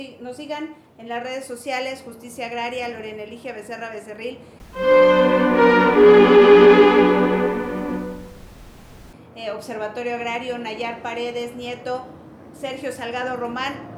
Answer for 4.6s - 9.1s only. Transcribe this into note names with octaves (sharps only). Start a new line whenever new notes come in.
F#3 B3 D4 C5
A#4
G#4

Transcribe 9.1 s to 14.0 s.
eh, Observatorio Agrario, Nayar Paredes, Nieto, Sergio Salgado Román.